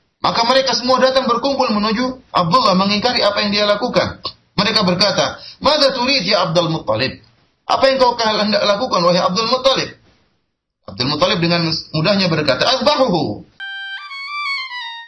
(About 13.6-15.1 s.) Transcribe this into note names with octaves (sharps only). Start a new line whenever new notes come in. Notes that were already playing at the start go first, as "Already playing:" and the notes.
Already playing: G5
D6
C#6
D6
C#6
C6
B5
A#5